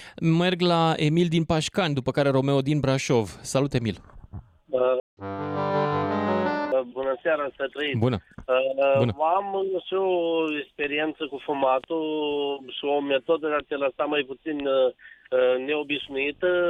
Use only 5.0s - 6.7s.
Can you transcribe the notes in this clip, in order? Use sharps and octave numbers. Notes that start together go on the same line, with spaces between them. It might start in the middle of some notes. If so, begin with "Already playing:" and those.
G2
D3
G3
D3
G2
G#3
F#3
D4